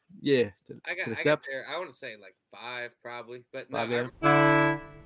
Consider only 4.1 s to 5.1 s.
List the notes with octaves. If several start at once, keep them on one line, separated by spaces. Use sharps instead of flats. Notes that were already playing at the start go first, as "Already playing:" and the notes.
D3 E4